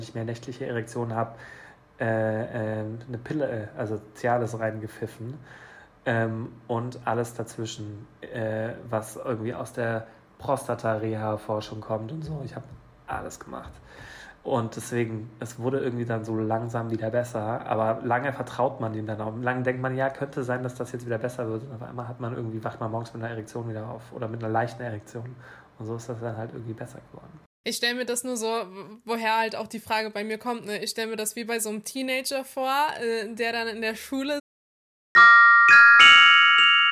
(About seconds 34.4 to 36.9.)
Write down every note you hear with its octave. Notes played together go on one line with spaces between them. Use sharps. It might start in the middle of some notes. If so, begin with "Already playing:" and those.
D6 F6 A#6
F6 G#6 D#7
E6 C#7 D#7 F7 F#7
F7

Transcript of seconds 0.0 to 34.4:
ich mehr nächtliche Erektion habe, äh, äh, eine Pille, äh, also Cialis reingepfiffen. Ähm, und alles dazwischen, äh, was irgendwie aus der Prostata-Reha-Forschung kommt und so. Ich habe alles gemacht. Und deswegen, es wurde irgendwie dann so langsam wieder besser. Aber lange vertraut man dem dann auch. Lange denkt man, ja, könnte sein, dass das jetzt wieder besser wird. Und auf einmal hat man irgendwie, wacht man morgens mit einer Erektion wieder auf. Oder mit einer leichten Erektion. Und so ist das dann halt irgendwie besser geworden. Ich stelle mir das nur so, woher halt auch die Frage bei mir kommt. Ne? Ich stelle mir das wie bei so einem Teenager vor, äh, der dann in der Schule